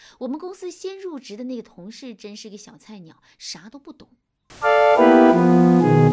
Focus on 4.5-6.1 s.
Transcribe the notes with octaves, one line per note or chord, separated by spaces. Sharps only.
A4 D5 F5
A#3 B3 E4 G4 B4
F3 B3
B2 D#3 G#4